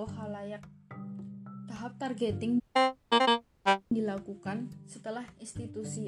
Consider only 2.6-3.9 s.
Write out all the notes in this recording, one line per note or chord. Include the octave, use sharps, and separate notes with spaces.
C4
A#3
C4
A#3
G3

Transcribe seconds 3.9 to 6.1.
dilakukan setelah institusi